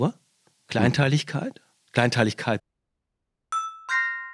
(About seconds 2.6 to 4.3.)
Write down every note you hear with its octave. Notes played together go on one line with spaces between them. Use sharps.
E6
C6 F6 G6 A#6 C7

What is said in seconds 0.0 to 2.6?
war. Kleinteiligkeit. Kleinteiligkeit